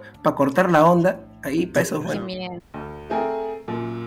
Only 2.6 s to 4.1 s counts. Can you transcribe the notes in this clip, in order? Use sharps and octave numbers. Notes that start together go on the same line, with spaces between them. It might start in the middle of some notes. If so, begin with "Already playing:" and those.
D2
A3 C4 G#4 A#4
F#2 A#2